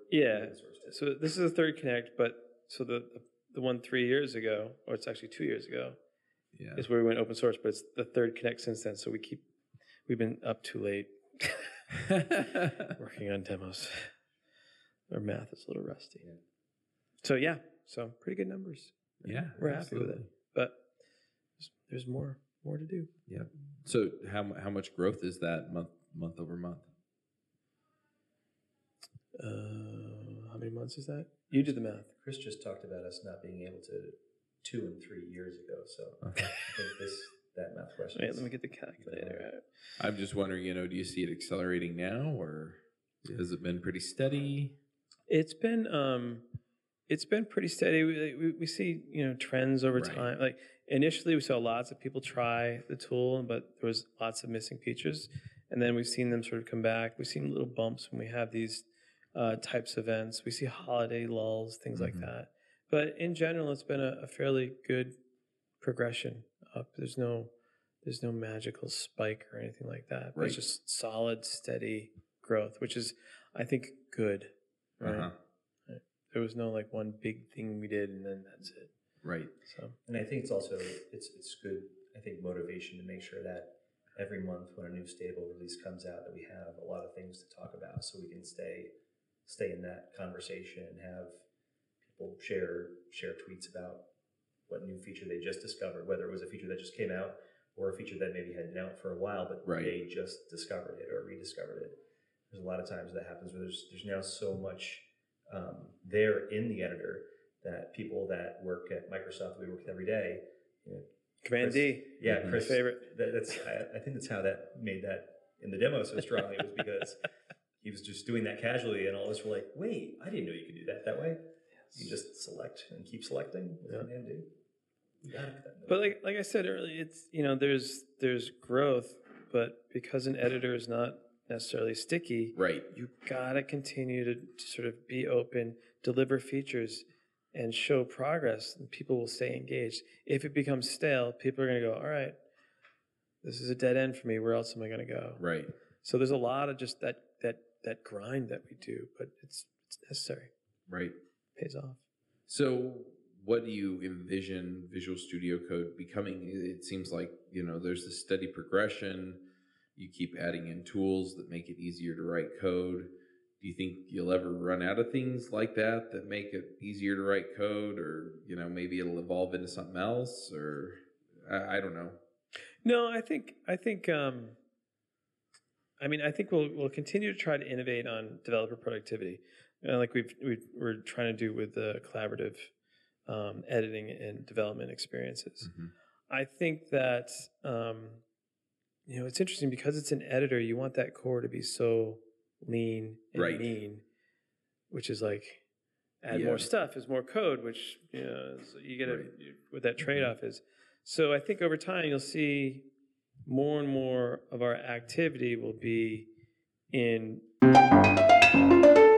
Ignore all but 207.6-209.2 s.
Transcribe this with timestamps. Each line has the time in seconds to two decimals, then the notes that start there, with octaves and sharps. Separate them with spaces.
207.62 C3
207.75 G5
207.91 G1
208.04 D#7
208.17 E5
208.29 F5
208.42 E7
208.54 F#1
208.70 F4
208.83 D4
208.96 A4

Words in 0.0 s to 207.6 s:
Yeah. open source did. So this is the third Connect, but so the the one three years ago, or it's actually two years ago, yeah. is where we went open source. But it's the third Connect since then. So we keep we've been up too late working on demos. Our math is a little rusty. Yeah. So yeah, so pretty good numbers. yeah. We're happy with it, but there's, there's more more to do. Yeah. So how how much growth is that month month over month? Uh, how many months is that? You did the math. Chris just talked about us not being able to two and three years ago. So I Okay. think this that math question. Wait, let me get the calculator out. I'm just wondering, you know, do you see it accelerating now, or has it been pretty steady? It's been um, it's been pretty steady. We, we, we see you know trends over Right. time. Like initially, we saw lots of people try the tool, but there was lots of missing features. And then we've seen them sort of come back. We've seen little bumps when we have these uh, types of events. We see holiday lulls, things like Mhm. that. But in general, it's been a, a fairly good progression up. There's no there's no magical spike or anything like that. But Right. It's just solid, steady growth, which is I think good. Right. Uh-huh. There was no like one big thing we did and then that's it. Right. So And I think it's also it's it's good. I think motivation to make sure that every month when a new stable release comes out, that we have a lot of things to talk about, so we can stay stay in that conversation and have people share share tweets about what new feature they just discovered, whether it was a feature that just came out or a feature that maybe had been out for a while, but Right. they just discovered it or rediscovered it. There's a lot of times that happens where there's there's now so much um, there in the editor that people that work at Microsoft, we work with every day, you know, Command Chris- D. yeah, Mhm. Chris, favorite. That, that's I, I think that's how that made that in the demo so strongly was because he was just doing that casually, and all of us were like, "Wait, I didn't know you could do that that way." You just select and keep selecting with Yeah. Command D. You gotta put that in the- But like like I said earlier, it's you know there's there's growth, but because an editor is not necessarily sticky, Right. you gotta continue to, to sort of be open, deliver features, and show progress, and people will stay engaged. If it becomes stale, people are gonna go, all right, this is a dead end for me. Where else am I gonna go? Right. So there's a lot of just that that that grind that we do, but it's it's necessary. Right. pays off. So, what do you envision Visual Studio Code becoming? It seems like you know there's this steady progression. You keep adding in tools that make it easier to write code. Do you think you'll ever run out of things like that that make it easier to write code, or you know maybe it'll evolve into something else, or I, I don't know. No, I think I think um, I mean I think we'll we'll continue to try to innovate on developer productivity, uh, like we've, we've we're trying to do with the collaborative um, editing and development experiences. Mhm. I think that um, you know it's interesting because it's an editor. You want that core to be so lean and Right. mean, which is like add Yeah. more stuff is more code, which you know so you get a, Right. you- what that mm-hmm. trade off is. So I think over time you'll see more and more of our activity will be in